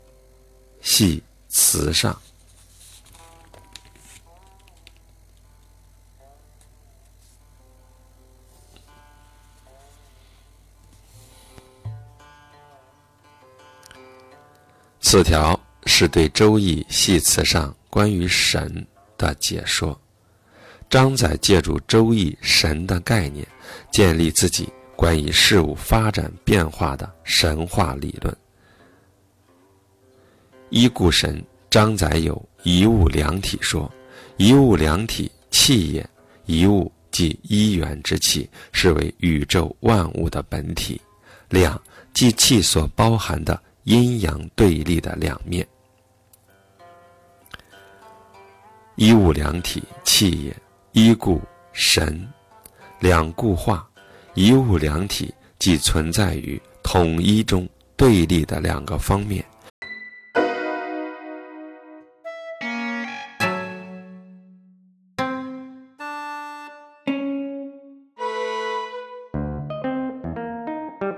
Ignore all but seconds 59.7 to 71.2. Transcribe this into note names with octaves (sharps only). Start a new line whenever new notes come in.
B6
D#4 F#4 B4 F5 F#6
E5
A#3 C#4
G5 G#5
F#3 A4 E5 G#5
C4
D4 A5
C#4
A3 B4 B5
D2
D#5
C4
E2
A#3
D#4
G3